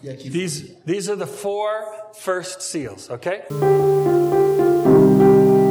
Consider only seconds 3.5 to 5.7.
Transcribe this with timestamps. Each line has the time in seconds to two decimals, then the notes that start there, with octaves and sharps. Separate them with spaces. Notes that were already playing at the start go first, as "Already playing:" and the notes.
Already playing: D3 G#3
3.62 G4
3.79 G4
4.06 F4
4.32 G4
4.59 F4
4.85 C3 D#3 G3 G4
5.20 G4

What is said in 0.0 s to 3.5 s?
ya kifo These, these are the four first seals, okay?